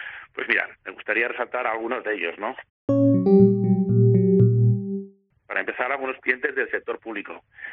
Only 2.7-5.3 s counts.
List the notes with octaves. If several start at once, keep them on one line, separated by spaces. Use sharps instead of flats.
A#2 C#4 C#5
F#3
G3 G4
A#2
F#3
A#2
F#3
A#2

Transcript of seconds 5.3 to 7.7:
Para empezar, algunos clientes del sector público.